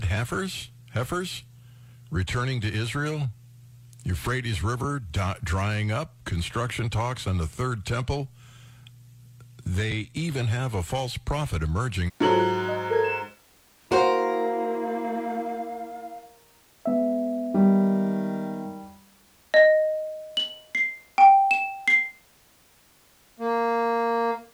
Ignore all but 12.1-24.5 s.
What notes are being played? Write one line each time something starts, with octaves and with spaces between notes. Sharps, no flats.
G#2 F#3 F4 A4 C#5 F#7
F#6
D#5
A4 A#4 G#6
E7
A#3 E4 F#4 A#4 C5 F5
G#3 B3 E5
D#3 G3
D#5
F#7
C7
G5
E7
C7
A#3